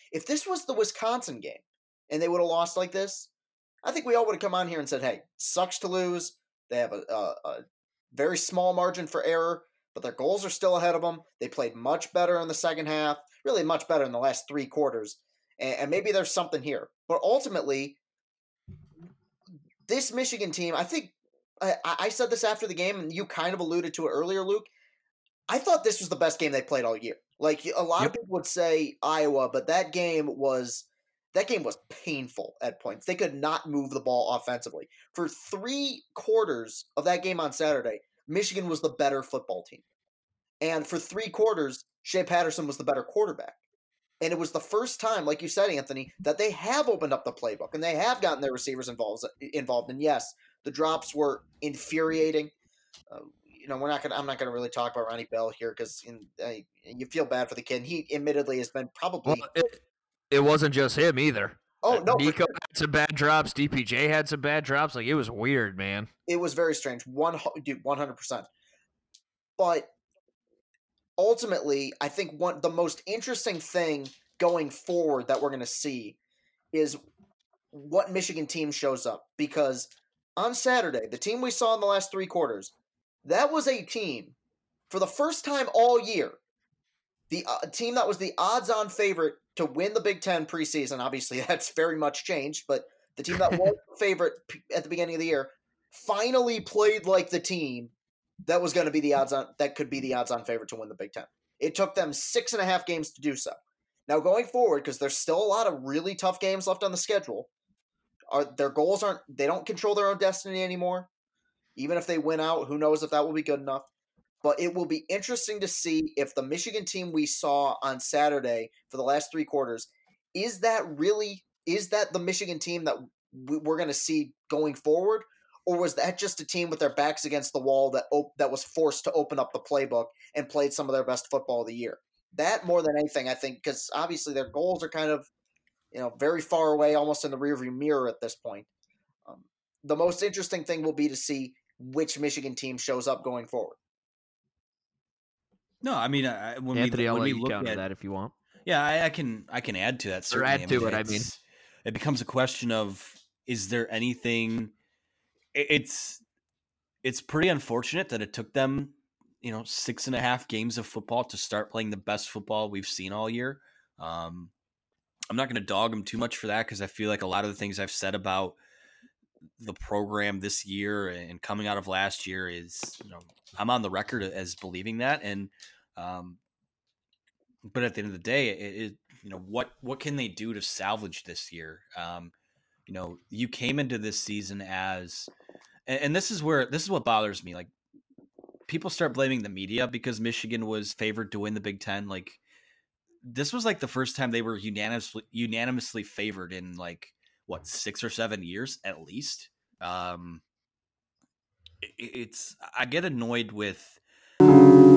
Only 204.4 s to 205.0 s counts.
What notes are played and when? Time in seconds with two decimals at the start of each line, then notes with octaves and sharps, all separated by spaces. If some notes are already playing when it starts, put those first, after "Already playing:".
Already playing: D3 F#3
204.48 C#3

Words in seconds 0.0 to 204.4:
If this was the Wisconsin game and they would have lost like this, I think we all would have come on here and said, "Hey, sucks to lose. They have a, a, a very small margin for error." But their goals are still ahead of them. They played much better in the second half, really much better in the last three quarters and, and maybe there's something here. But ultimately, this Michigan team, I think I, I said this after the game, and you kind of alluded to it earlier, Luke. I thought this was the best game they played all year. Like a lot of people would say Iowa, but that game was that game was painful at points. They could not move the ball offensively. For three quarters of that game on Saturday, Michigan was the better football team. And for three quarters, Shea Patterson was the better quarterback. And it was the first time, like you said, Anthony, that they have opened up the playbook and they have gotten their receivers involved. Involved, and yes, the drops were infuriating. Uh, you know, we're not gonna. I'm not gonna really talk about Ronnie Bell here because uh, you feel bad for the kid. He admittedly has been probably. Well, it, it wasn't just him either. Oh no, Nico had some bad drops. DPJ had some bad drops. Like it was weird, man. It was very strange. One, dude, one hundred percent. But ultimately, I think one the most interesting thing going forward that we're going to see is what Michigan team shows up because on Saturday, the team we saw in the last three quarters, that was a team for the first time all year. The uh, team that was the odds-on favorite to win the Big Ten preseason. Obviously, that's very much changed, but the team that was the favorite p- at the beginning of the year finally played like the team that was going to be the odds on that could be the odds on favorite to win the Big Ten. It took them six and a half games to do so. Now going forward, because there's still a lot of really tough games left on the schedule, are their goals aren't they don't control their own destiny anymore. Even if they win out, who knows if that will be good enough. But it will be interesting to see if the Michigan team we saw on Saturday for the last three quarters is that really is that the Michigan team that we- we're going to see going forward, or was that just a team with their backs against the wall that op- that was forced to open up the playbook and played some of their best football of the year? That more than anything, I think, because obviously their goals are kind of you know very far away, almost in the rearview mirror at this point. Um, the most interesting thing will be to see which Michigan team shows up going forward. No, I mean, I, when Anthony, we, I'll when we look counter at that if you want. Yeah, I, I can I can add to that. Or add to it, I mean. it becomes a question of is there anything? It- It's it's pretty unfortunate that it took them you know, six and a half games of football to start playing the best football we've seen all year. Um, I'm not going to dog them too much for that because I feel like a lot of the things I've said about the program this year and coming out of last year is, you know, I'm on the record as believing that. And, um, but at the end of the day, it, it, you know, what what can they do to salvage this year? Um, you know, you came into this season as, and, and this is where this is what bothers me. Like, people start blaming the media because Michigan was favored to win the Big Ten. Like, this was like the first time they were unanimously unanimously favored in like what six or seven years at least. Um, it, it's I get annoyed with